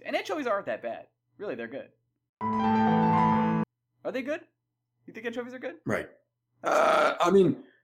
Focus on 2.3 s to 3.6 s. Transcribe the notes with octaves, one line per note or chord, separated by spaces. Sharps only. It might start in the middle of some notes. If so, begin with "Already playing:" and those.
A2 B5
B5
G5
A2 A5
G5
E3 F#5
A5
A2 C6
B5
E3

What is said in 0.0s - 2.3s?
And anchovies aren't that bad. Really, they're good.